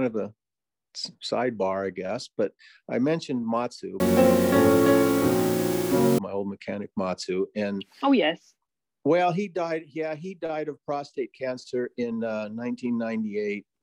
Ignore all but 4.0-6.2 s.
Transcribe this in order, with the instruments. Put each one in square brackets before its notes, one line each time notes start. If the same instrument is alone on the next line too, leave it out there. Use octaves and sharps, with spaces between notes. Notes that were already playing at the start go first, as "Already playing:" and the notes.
Already playing: [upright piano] F#2 F3 A#3 [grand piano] C#4
[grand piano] C4
[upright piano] A2 F3 A3 [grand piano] C#4
[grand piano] C#4
[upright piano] A#2 F3 C4 D#4 F#4
C#3 F#3 A#3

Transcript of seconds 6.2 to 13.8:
my old mechanic Matsu, and oh yes, well, he died. Yeah, he died of prostate cancer in uh, 1998.